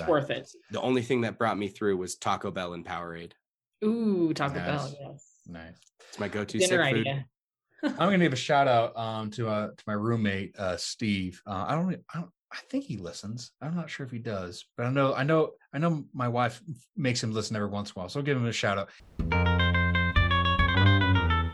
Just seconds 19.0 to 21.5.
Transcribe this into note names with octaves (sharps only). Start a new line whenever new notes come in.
E2
F2 A#4
A#4
C5
C5
C5
F2 D5
C#5
C#5
F2 C#5
C5
F#2
B4
G2
C5
F#2 B4
F2 A#4
E2
A4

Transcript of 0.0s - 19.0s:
It's worth it. The only thing that brought me through was Taco Bell and Powerade. Ooh, Taco nice. Bell, yes. Nice. It's my go-to Dinner sick food. I'm going to give a shout out um, to uh, to my roommate uh, Steve. Uh, I don't I don't I think he listens. I'm not sure if he does, but I know I know I know my wife makes him listen every once in a while. So I'll give him a shout out.